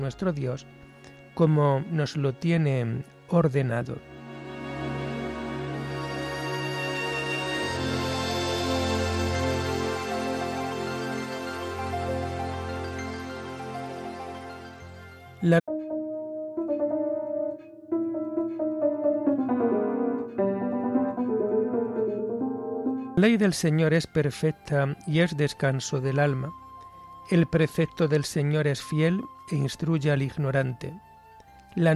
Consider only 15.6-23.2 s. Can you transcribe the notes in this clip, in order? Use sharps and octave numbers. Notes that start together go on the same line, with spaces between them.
D#4
D#4
E4
D4
D4
D#4
E4
D#4
E4
D#4
D4
D4
C#4
C4
B3
A#3
G#3
G3
B3
B3
B3
C4
B3
A3
G#3
A3
A#3
A3
G#3
A3
A#3
C4
C4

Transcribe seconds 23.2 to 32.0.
ley del Señor es perfecta y es descanso del alma. El precepto del Señor es fiel e instruye al ignorante. La